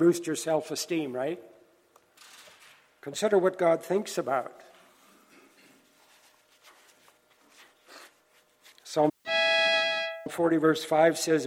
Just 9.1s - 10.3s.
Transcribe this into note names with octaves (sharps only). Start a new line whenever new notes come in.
E5 G#5